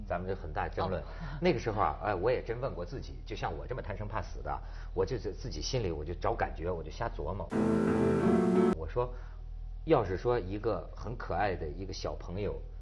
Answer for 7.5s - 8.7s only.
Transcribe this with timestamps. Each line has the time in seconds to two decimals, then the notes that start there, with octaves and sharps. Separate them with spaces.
7.51 F1 E2 C3
7.86 F1 E2 C3
8.20 A#2 F#3 A3
8.55 A#2 F#3 A3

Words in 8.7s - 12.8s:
我说，要是说一个很可爱的一个小朋友。